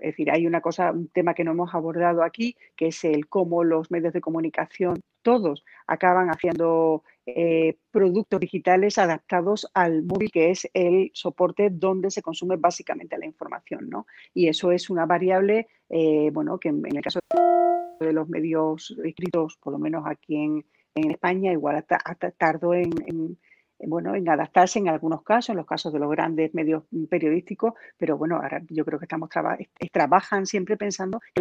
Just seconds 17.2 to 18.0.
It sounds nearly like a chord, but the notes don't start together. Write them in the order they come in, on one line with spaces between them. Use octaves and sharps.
E5 F4 F5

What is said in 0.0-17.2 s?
es decir, hay una cosa, un tema que no hemos abordado aquí, que es el cómo los medios de comunicación, todos, acaban haciendo eh, productos digitales adaptados al móvil, que es el soporte donde se consume básicamente la información, ¿no? Y eso es una variable, eh, bueno, que en, el caso